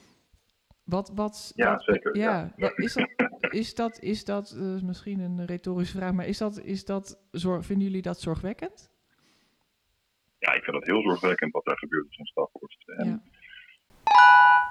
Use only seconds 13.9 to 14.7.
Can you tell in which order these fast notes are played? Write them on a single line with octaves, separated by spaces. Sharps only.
A5 G#5 B5 F#6